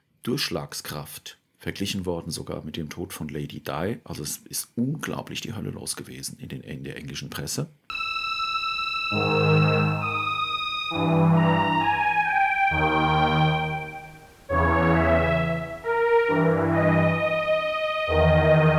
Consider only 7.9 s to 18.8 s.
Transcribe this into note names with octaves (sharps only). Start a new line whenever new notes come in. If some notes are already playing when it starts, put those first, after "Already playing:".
Already playing: E6
G#2 D#3
D#6
G2 E3
A#5
G#5
G5
D#2 D#3
E2 C#3 E3 C#5
E5
A#4
G2 E3
D#5
D#5
E2 D#3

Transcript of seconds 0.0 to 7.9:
Durchschlagskraft verglichen worden, sogar mit dem Tod von Lady Di. Also es ist unglaublich die Hölle los gewesen in, den, in der englischen Presse.